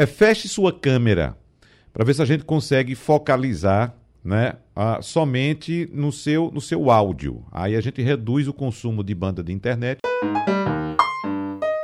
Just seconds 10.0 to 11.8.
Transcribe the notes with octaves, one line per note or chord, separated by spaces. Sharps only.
B4
G#2
G#5
G3
D#2
C6
G2
D#5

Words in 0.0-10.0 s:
é, feche sua câmera para ver se a gente consegue focalizar né, a, somente no seu, no seu áudio. Aí a gente reduz o consumo de banda de internet